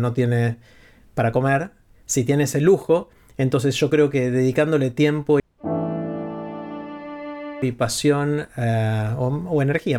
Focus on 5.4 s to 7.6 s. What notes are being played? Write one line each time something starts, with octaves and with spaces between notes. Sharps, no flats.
A1 G2 E3 A3 D4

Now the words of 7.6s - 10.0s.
y pasión eh, o, energía